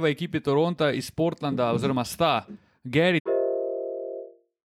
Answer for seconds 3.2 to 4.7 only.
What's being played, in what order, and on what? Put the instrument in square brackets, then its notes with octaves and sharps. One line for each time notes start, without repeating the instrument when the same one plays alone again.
[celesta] F4 G4 A#4 C5 D#5 E5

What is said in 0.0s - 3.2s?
ekipi Toronta iz Portlanda, oziroma sta Gary